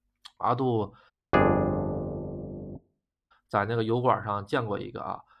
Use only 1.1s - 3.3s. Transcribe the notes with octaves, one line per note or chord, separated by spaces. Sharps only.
G1 F2 D4 G#4